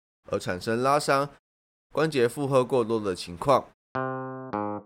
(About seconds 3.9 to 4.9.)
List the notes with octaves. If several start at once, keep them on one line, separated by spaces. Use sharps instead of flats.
C3
G#2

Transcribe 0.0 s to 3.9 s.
而产生拉伤、关节负荷过多的情况。